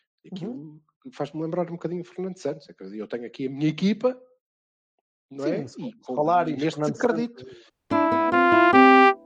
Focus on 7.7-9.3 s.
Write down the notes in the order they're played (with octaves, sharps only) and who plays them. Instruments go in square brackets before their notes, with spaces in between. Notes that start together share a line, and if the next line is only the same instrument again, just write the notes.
[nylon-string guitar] D4 [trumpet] E4
[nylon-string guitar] B3
[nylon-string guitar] C4 [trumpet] F4
[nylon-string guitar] E4
[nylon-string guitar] C4 [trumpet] G4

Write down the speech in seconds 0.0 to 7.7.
Aquilo uhum. faz-me lembrar um bocadinho o Fernando Santos. Eu tenho aqui a minha equipa, não é? Sim, e, falar e neste acredito.